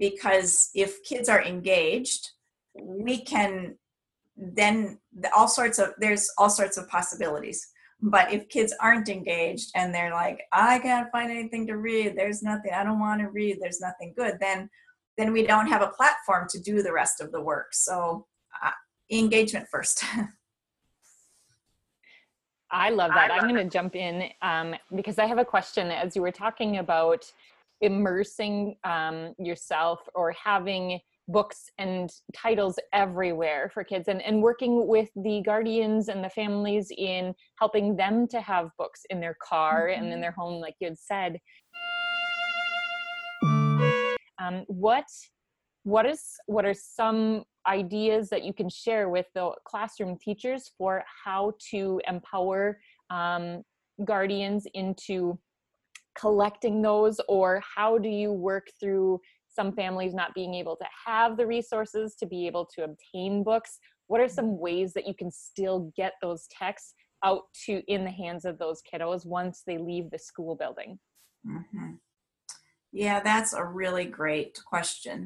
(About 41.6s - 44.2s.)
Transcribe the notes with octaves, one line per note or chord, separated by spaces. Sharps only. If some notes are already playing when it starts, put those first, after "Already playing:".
F5
D3 A3 D6
B4 C#5